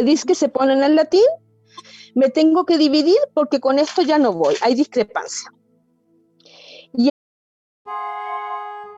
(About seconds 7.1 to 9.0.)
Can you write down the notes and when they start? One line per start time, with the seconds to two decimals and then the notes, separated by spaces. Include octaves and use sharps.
7.87 G#4 F5 F#5 C6